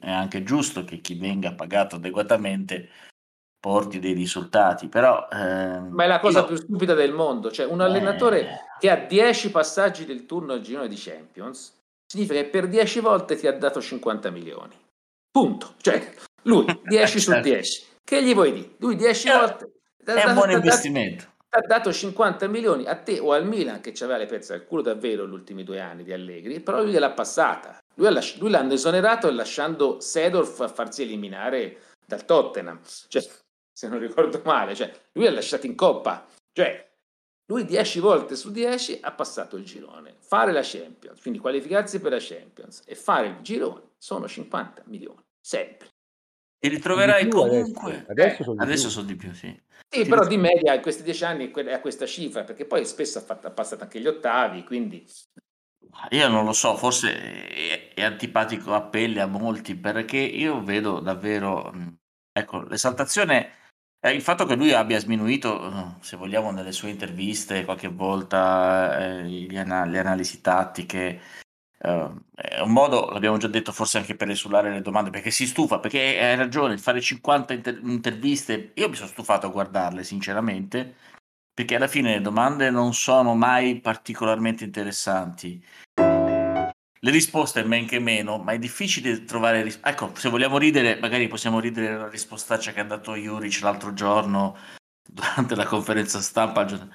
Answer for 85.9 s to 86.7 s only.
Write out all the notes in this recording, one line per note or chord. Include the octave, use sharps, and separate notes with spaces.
F#2 E3 E5
E5
F#5